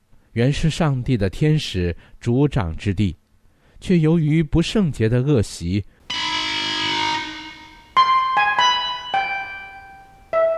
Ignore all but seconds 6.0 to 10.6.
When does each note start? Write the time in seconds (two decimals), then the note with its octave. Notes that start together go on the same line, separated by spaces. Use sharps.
6.10 D#4 B5
7.97 C6
8.37 G#5
8.59 B5
9.14 G5
10.33 E5